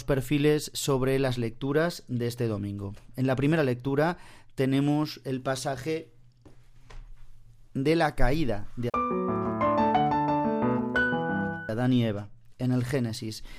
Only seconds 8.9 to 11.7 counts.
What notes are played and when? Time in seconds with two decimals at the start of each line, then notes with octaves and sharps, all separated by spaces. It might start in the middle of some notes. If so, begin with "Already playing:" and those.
8.94 B3 D6
9.11 F#3
9.28 A2
9.45 A2
9.61 D4 C6
9.78 A3 A5
9.94 D3 F#5
10.11 D3 A5
10.28 D4 A5
10.44 A3
10.62 B2
10.78 B2
10.94 B3 F#6
11.12 E3
11.29 G2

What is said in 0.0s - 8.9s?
perfiles sobre las lecturas de este domingo. En la primera lectura tenemos el pasaje de la caída de